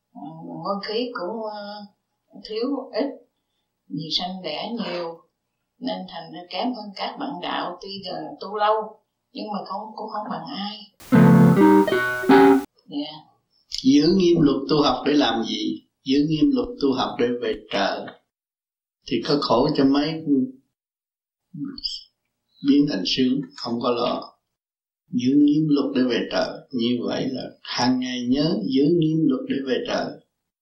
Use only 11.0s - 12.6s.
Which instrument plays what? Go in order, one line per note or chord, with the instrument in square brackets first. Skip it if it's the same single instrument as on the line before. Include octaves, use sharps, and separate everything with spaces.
[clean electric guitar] C#3 F3 A3 B3 C4
G3 D#4
F#4 D#5
C4 C#4 G4 F#5 G#5